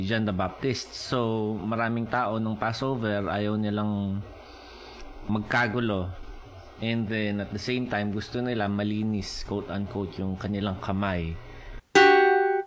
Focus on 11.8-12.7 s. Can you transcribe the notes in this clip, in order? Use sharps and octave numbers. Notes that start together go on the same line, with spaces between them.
F#4 G4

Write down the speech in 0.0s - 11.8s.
John the Baptist. So, maraming tao nung Passover ayaw nilang magkagulo. And then at the same time gusto nila malinis quote unquote yung kanilang kamay.